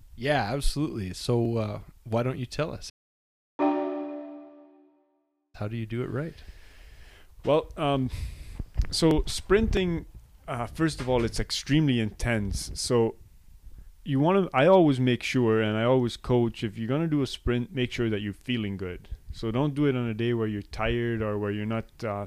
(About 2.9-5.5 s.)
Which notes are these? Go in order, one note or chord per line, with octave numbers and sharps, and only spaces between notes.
D4 F#4 D5 E5 G5